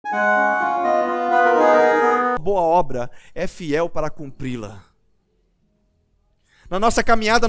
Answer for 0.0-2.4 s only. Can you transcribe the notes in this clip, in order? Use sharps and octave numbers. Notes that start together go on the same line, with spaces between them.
G#5
G#3 F#5
C#4
F4
B3 D#5
F4
B3 B4
A#4
D#4 G#4
A#4
G#4
B3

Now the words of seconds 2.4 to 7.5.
boa obra é fiel para cumpri-la. Na nossa caminhada